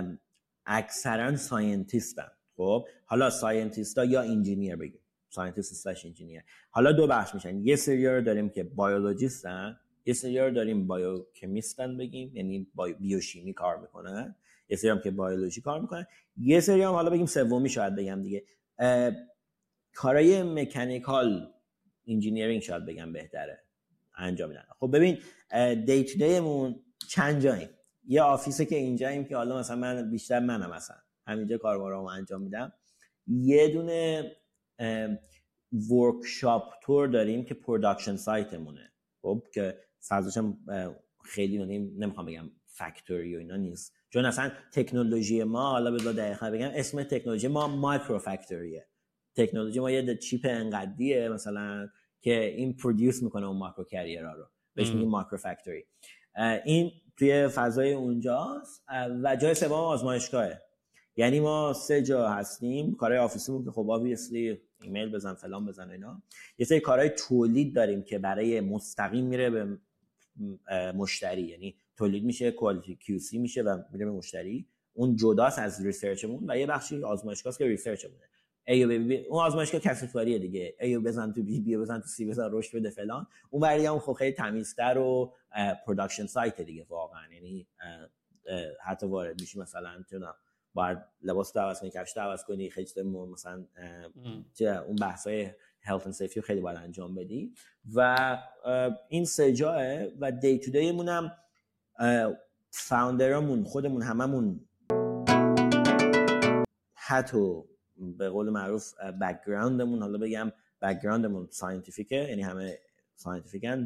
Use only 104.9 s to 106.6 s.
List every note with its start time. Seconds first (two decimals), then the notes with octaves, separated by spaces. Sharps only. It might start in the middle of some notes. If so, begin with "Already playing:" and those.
Already playing: B2 F#3 A3
105.27 B2 A3 B3 E4
105.57 B3
105.72 D4
105.85 B2 F#3 A3 D4
105.99 A4 D5
106.13 B4 E5
106.28 B4 E5
106.42 B2 A3 A4 D5